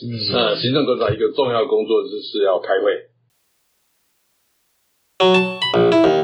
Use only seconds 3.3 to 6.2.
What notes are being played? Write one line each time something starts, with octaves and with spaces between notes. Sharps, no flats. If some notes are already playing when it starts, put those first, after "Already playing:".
F#3
A5
B5
A#1
E4
D#2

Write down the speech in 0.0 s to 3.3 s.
嗯，那行政首长一个重要工作就是要开会。